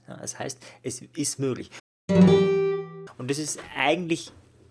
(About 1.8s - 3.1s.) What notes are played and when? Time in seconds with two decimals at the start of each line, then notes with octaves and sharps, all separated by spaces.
2.09 G3
2.15 F#3
2.21 E3
2.27 G4